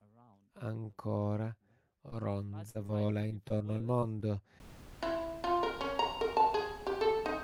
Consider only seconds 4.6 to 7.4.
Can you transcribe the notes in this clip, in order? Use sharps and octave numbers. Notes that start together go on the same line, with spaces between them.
E4
F4
A#4
C#4
A#5
A#4
A5
G#4
G4
A4
D#4